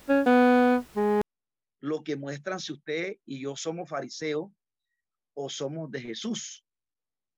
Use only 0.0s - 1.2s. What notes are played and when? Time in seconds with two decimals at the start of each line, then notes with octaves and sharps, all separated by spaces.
0.09 C#4
0.26 B3
0.97 G#3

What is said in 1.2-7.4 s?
lo que muestran si usted y yo somos fariseos o somos de Jesús.